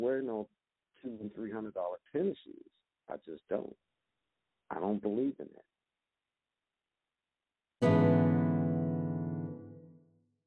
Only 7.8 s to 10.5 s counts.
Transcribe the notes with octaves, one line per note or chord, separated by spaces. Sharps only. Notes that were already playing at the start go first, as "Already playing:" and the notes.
G#2 D3 E3 F#3 B3 C#4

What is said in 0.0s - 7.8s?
wear no two and three hundred dollar tennis shoes. I just don't. I don't believe in that.